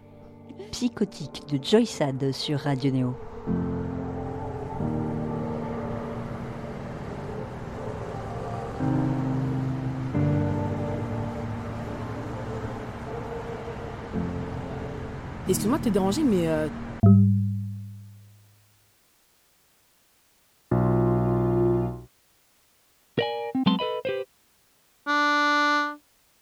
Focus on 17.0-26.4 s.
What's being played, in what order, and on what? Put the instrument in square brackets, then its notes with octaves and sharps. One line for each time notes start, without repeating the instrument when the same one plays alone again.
[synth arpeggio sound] G#2 G3
[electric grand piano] B1 [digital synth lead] F4
[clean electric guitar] A#4 D5 G#5
C4
F#3 G#3 B3 C4 A5 C6
A4 B4 D#5 B5
G4 B4 C5
[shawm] D4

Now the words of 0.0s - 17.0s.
Psychotique de Joy Sad sur Radio Néo. Excuse-moi de te déranger, mais euh,